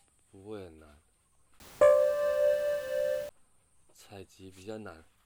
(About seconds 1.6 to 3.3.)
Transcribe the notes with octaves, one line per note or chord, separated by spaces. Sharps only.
C5 D5